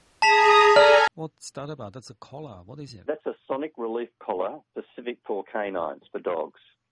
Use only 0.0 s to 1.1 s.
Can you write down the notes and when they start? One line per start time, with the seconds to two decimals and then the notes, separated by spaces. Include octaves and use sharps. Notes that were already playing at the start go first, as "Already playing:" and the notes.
0.22 G#4 A5 A#5 D#6 B6 F7
0.76 A4 D5 G#5 A#5 F6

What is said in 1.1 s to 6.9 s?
What's that about? That's a collar. What is it? That's a sonic relief collar specific for canines, for dogs.